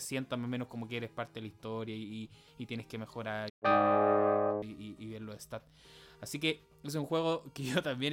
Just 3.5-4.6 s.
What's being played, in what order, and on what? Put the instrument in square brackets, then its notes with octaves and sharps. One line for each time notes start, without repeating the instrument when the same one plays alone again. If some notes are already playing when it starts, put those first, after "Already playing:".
[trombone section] G#2 [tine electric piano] D5 G5 D#6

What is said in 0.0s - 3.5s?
sientas más o menos como que eres parte de la historia y, tienes que mejorar